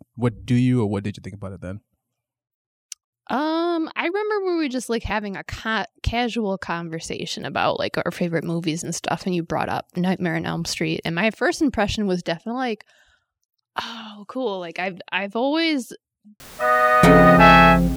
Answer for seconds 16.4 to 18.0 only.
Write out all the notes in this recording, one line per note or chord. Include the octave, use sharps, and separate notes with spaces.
B3 D#5
G#1 F2 C#3 F3 D#4
A1 A3 E5 G#5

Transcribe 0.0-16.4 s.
What do you or what did you think about it then? Um, I remember we were just like having a ca- casual conversation about like our favorite movies and stuff, and you brought up Nightmare on Elm Street, and my first impression was definitely like, oh, cool. Like I've I've always